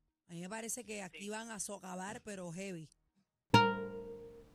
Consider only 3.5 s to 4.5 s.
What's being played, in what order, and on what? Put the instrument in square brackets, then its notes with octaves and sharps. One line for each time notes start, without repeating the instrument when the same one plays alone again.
[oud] A#4